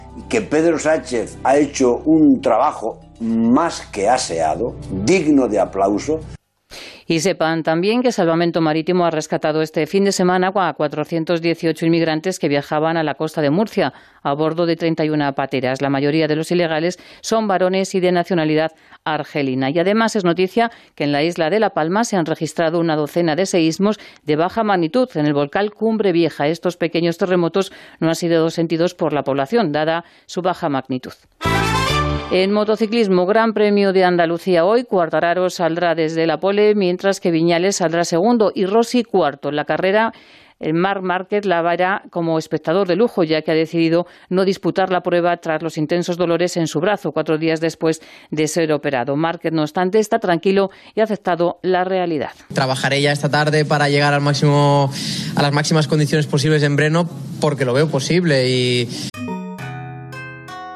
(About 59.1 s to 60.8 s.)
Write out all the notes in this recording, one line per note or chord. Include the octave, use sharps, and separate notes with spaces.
G#2 B3 D#5
F#3 A4 A#5
E2 C3 F#5
C5
F#4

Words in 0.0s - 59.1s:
y que Pedro Sánchez ha hecho un trabajo más que aseado, digno de aplauso, y sepan también que Salvamento Marítimo ha rescatado este fin de semana a 418 inmigrantes que viajaban a la costa de Murcia a bordo de 31 pateras. La mayoría de los ilegales son varones y de nacionalidad argelina. Y además es noticia que en la isla de La Palma se han registrado una docena de seísmos de baja magnitud en el volcán Cumbre Vieja. Estos pequeños terremotos no han sido sentidos por la población, dada su baja magnitud. En motociclismo, Gran Premio de Andalucía hoy, Cuartararo saldrá desde la pole, mientras que Viñales saldrá segundo y Rossi cuarto. La carrera el Marc Márquez la verá como espectador de lujo, ya que ha decidido no disputar la prueba tras los intensos dolores en su brazo, cuatro días después de ser operado. Márquez, no obstante, está tranquilo y ha aceptado la realidad. Trabajaré ya esta tarde para llegar al máximo, a las máximas condiciones posibles en Breno, porque lo veo posible y,